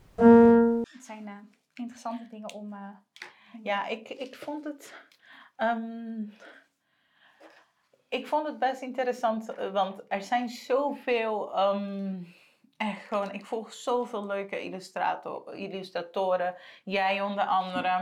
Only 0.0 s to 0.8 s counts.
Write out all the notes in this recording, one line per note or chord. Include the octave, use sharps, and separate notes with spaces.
A#3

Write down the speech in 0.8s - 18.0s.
het zijn eh, interessante dingen om. eh, Ja, ik, ik vond het. ehm, ik vond het best interessant, eh, want er zijn zoveel. ehm, echt gewoon, ik volg zoveel leuke illustrator, illustratoren. Jij onder andere.